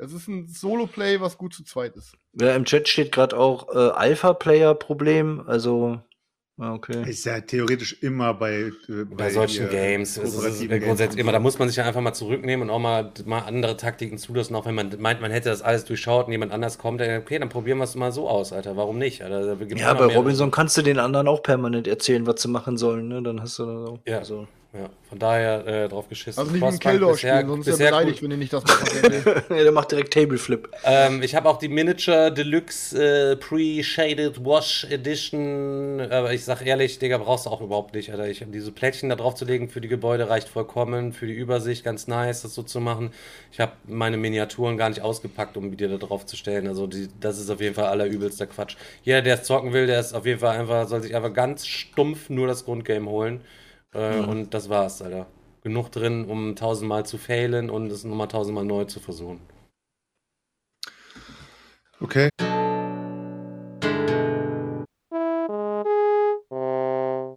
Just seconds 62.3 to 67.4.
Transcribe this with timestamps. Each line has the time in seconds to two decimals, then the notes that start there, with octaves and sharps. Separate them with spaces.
62.39 B2 F#3 D4 A4 D#5
63.82 G2 D3 G#3 E4 B5 C6
64.08 B2
65.12 E4
65.49 G#3
65.85 G#4
66.53 C3